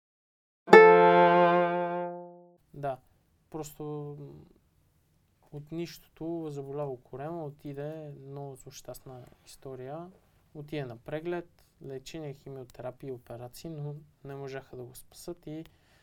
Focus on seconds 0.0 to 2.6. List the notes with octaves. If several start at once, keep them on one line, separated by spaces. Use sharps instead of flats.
F3 A4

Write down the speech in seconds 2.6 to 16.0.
Да, просто от нищото заболява корема, отиде много злощастна история. Отиде на преглед, лечение, химиотерапия и операции, но не можаха да го спасат и